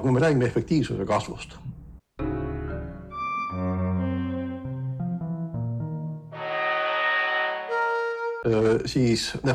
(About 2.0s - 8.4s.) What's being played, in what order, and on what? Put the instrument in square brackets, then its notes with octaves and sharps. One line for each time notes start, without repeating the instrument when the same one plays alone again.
[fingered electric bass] D1 [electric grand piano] C#3 E4 F#4 [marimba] D#4 C5 E6
[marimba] E3 F#3 D5
[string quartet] D6
F#2
C4
[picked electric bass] C3
F3
E3
A#2
D#3
[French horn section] A2 F#3 D#5
[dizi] A#4